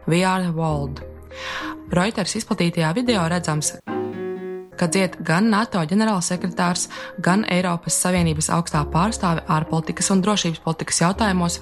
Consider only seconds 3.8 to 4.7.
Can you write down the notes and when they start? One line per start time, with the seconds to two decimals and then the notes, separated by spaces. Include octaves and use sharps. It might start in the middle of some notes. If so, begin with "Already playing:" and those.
3.87 G#2 A#3 D#4 F#4
4.13 F#3
4.36 F#3